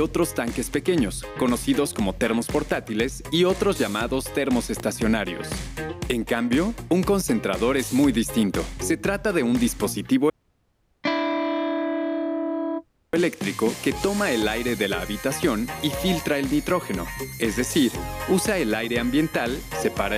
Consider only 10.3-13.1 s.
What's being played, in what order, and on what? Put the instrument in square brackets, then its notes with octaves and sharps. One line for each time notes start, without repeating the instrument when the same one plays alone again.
[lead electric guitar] D4 E4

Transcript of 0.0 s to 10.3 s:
otros tanques pequeños, conocidos como termos portátiles y otros llamados termos estacionarios. En cambio, un concentrador es muy distinto. Se trata de un dispositivo